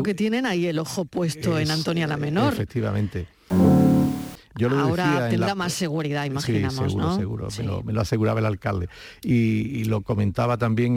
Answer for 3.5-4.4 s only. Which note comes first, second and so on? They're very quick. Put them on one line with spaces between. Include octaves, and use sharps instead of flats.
F#2 A2 C4 D3